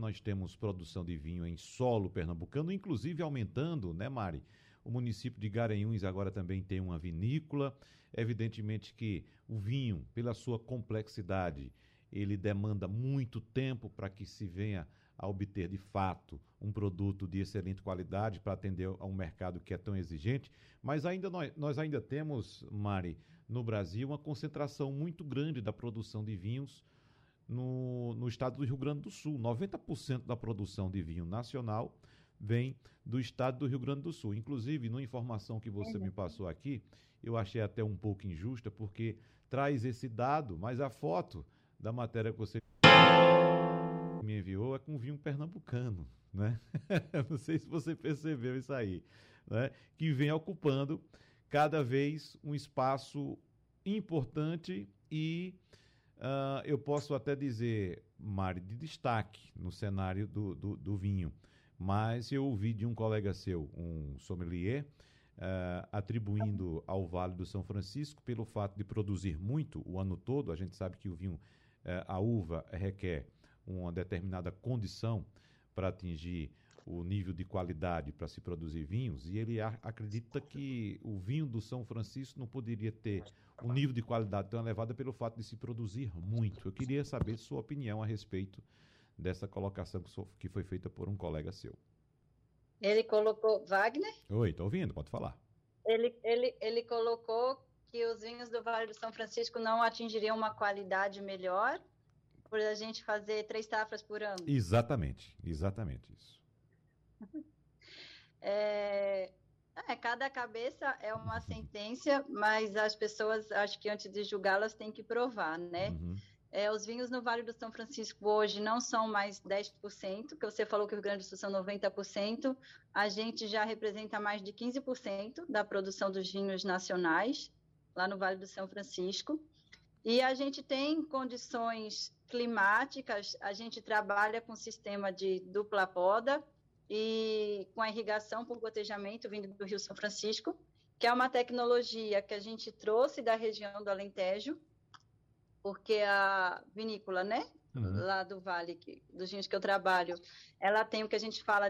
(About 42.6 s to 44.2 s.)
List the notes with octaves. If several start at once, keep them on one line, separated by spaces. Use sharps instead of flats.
E3 F3 C4 F4 A4 C#5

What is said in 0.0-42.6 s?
nós temos produção de vinho em solo pernambucano, inclusive aumentando, né, Mari? O município de Garanhuns agora também tem uma vinícola. Evidentemente que o vinho, pela sua complexidade, ele demanda muito tempo para que se venha a obter de fato um produto de excelente qualidade para atender a um mercado que é tão exigente, mas ainda nós, nós ainda temos, Mari, no Brasil, uma concentração muito grande da produção de vinhos no, no estado do Rio Grande do Sul. 90% da produção de vinho nacional vem do estado do Rio Grande do Sul. Inclusive, numa informação que você me passou aqui, eu achei até um pouco injusta, porque traz esse dado, mas a foto da matéria que você